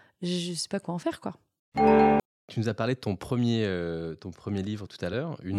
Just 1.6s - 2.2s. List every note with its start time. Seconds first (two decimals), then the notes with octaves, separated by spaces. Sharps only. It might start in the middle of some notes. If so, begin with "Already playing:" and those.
1.77 D2 D3 G3 G5
1.87 A#5
1.99 G5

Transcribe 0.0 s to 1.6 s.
je sais pas quoi en faire, quoi.